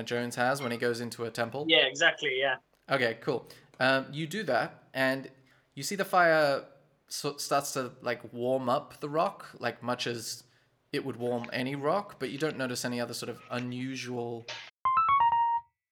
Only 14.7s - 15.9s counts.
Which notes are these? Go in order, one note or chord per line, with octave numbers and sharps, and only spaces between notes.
C6
E6
C#6
A#5
A#5